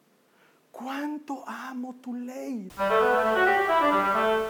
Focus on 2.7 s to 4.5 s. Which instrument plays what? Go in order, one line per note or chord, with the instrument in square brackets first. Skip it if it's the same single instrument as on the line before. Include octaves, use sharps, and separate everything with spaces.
[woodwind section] G3
A3
B3
A3
A3
F#4
G4
G4
E4
D4
G3
G3
A3